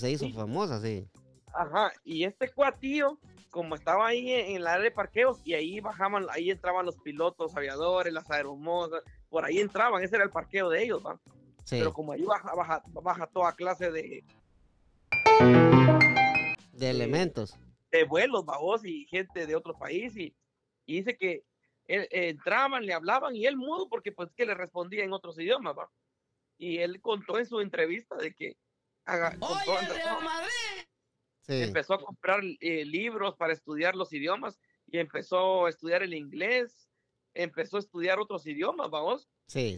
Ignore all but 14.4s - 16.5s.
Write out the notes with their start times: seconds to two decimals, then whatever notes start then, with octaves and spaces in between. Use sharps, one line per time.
15.12 D7
15.26 A4
15.40 B2
15.54 E3
15.72 C3
15.88 D#4
16.01 C7
16.16 G5
16.35 D#7